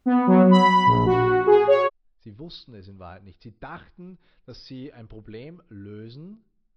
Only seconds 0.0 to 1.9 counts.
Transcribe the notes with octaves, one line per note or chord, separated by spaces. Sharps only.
B3
F#3
B5
A#1
F#4
G#4
C#5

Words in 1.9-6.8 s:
Sie wussten es in Wahrheit nicht. Sie dachten, dass sie ein Problem lösen